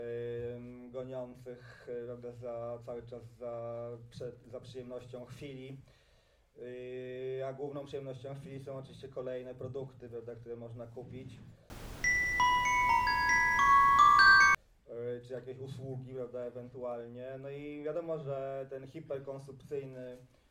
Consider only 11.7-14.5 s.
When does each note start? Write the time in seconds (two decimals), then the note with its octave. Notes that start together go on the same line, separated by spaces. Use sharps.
12.04 B6
12.40 B5
12.65 C#7
12.89 A#5
13.07 G#6
13.29 B6
13.59 C#6
13.99 D6
14.19 G6
14.40 C#7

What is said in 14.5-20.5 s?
yy, czy jakieś usługi, prawda, ewentualnie. No i wiadomo, że ten hiperkonsumpcyjny